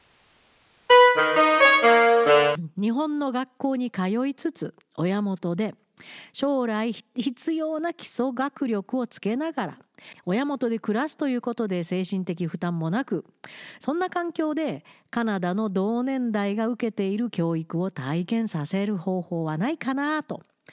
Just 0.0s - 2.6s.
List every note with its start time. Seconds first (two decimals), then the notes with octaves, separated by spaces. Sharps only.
0.89 B4
1.16 D#3
1.37 D#4
1.61 C#5
1.83 A#3
2.26 D3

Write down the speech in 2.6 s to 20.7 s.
日本の学校に通いつつ、親元で将来必要な基礎学力をつけながら、親元で暮らすということで精神的負担もなく、そんな環境でカナダの同年代が受けている教育を体験させる方法はないかなと